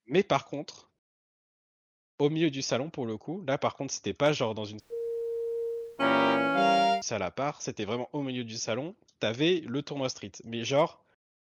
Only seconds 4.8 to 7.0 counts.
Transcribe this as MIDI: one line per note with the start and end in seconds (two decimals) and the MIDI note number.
4.92 5.94 70
6.00 6.47 46
6.00 6.88 52
6.00 6.88 61
6.00 6.33 64
6.00 6.33 67
6.00 6.33 70
6.55 6.98 55
6.55 6.94 70
6.55 6.94 77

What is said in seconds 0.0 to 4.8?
Mais par contre, au milieu du salon pour le coup, là par contre c'était pas genre dans une